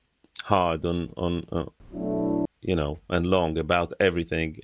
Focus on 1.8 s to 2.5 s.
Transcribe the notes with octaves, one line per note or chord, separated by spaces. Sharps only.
B2 F#3 A3 D4 E4